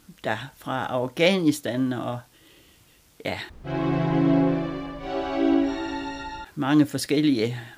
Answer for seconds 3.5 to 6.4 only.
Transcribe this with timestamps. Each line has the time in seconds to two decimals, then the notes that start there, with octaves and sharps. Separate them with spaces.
3.63 C#3 E3 C#4 E4 F#4 C5
4.45 D5
4.98 C#4 E4 G4 C#5 F#5
5.60 A5 F6 A#6